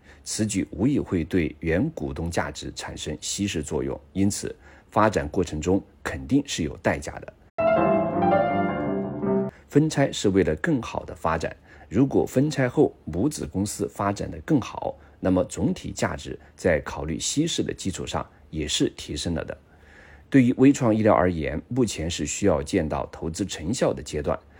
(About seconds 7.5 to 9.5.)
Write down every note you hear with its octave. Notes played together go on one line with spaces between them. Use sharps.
F1 E5
F5
E2 E3 G3 C5 E5
A1
G2 F3
G5
A1 D5 F5
G2 F3
D2
C3 G3
D2
C3 G3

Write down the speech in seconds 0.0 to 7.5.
此举无疑会对原股东价值产生稀释作用。因此，发展过程中肯定是有代价的。